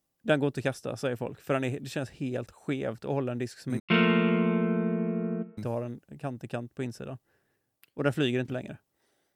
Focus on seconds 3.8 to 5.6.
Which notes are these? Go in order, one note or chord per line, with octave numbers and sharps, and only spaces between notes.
F3 A3 A#3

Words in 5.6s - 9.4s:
inte har en kant i kant på insidan. Och den flyger inte längre.